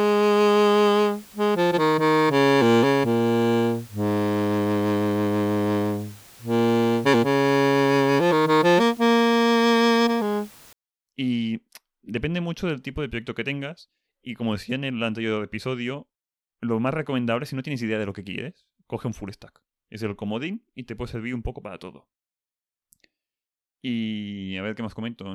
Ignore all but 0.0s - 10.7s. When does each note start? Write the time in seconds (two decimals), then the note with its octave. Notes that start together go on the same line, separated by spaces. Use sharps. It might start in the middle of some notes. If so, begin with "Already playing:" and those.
Already playing: G#3
1.36 G#3
1.57 F3
1.72 F3
1.78 D#3
1.99 D#3
2.31 C#3
2.62 A#2
2.83 C#3
3.05 A#2
3.89 G#2
6.42 A#2
7.05 C#3
7.14 A#2
7.24 C#3
8.20 F3
8.32 D#3
8.47 D#3
8.63 F3
8.79 A#3
8.99 A#3
10.08 A#3
10.21 G#3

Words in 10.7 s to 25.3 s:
Y depende mucho del tipo de proyecto que tengas. Y como decía en el anterior episodio, lo más recomendable, si no tienes idea de lo que quieres, coge un full stack es el comodín y te puede servir un poco para todo. Y a ver qué más comento.